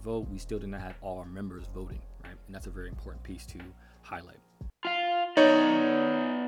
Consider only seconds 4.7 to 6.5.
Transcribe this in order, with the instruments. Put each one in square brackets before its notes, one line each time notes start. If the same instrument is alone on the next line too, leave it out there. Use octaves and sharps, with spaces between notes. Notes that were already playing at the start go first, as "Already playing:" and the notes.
[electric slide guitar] F4 F5
[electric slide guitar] B3 D5 [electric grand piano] D#4 C#5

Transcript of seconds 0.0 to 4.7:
vote, we still did not have all our members voting, right? And that's a very important piece to highlight.